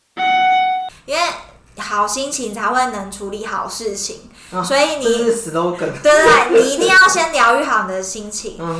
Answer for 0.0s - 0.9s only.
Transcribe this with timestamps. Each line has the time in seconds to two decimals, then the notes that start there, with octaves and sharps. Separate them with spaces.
0.17 F#5